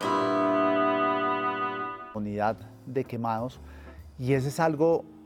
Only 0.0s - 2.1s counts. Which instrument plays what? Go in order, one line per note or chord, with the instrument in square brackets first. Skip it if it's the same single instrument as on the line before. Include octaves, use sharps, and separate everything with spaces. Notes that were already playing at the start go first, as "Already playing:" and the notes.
[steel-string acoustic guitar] G2 A#2 E4 [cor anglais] B3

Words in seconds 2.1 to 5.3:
unidad de quemados. Y ese es algo,